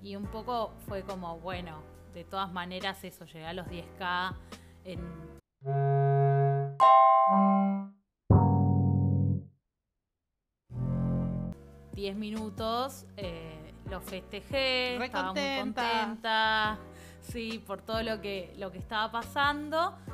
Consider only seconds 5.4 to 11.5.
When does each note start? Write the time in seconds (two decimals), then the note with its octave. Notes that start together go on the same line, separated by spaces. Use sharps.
5.64 C#3
6.80 E5 G5 C6
7.29 G3
8.30 G2 C#3 F#3 A#3
10.72 F1 C3